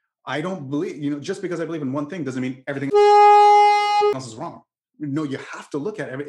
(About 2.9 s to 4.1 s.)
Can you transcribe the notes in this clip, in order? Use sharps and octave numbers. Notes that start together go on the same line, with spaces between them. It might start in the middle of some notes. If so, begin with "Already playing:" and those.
G#4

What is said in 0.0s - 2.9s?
I don't believe, you know, just because I believe in one thing doesn't mean everything